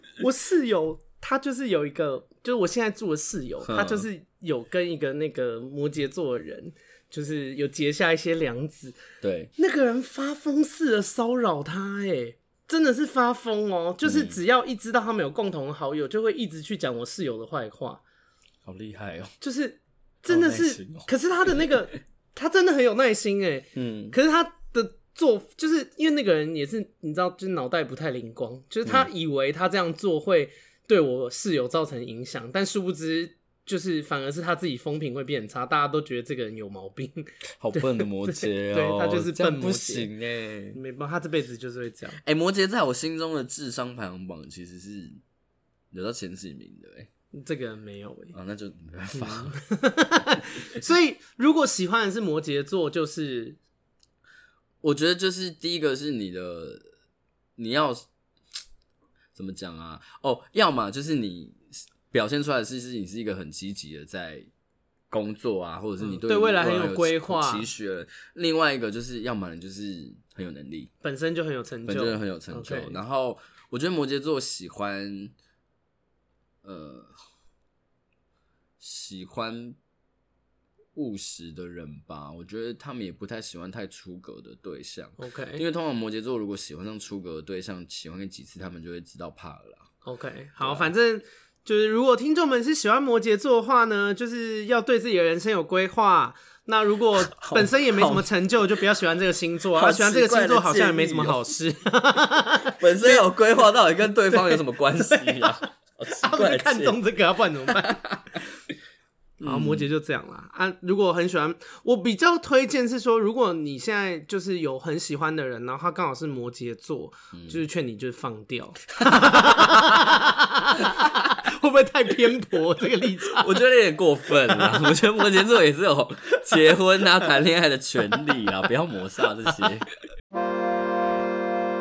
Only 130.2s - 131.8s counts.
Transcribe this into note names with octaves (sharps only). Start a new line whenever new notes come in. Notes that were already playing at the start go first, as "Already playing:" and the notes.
G3 A#3 F4 C5